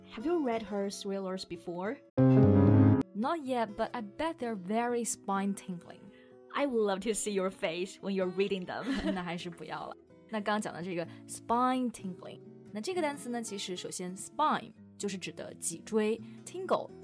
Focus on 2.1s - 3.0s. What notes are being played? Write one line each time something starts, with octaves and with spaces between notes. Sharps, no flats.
C3 C4
G#3
G2
C#3
G#2
F2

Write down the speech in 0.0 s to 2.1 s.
have you read her thrillers before?